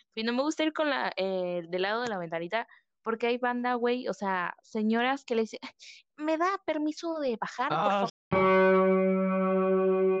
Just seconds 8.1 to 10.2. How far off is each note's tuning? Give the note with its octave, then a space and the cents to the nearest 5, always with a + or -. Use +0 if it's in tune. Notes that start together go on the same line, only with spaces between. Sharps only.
F#3 +35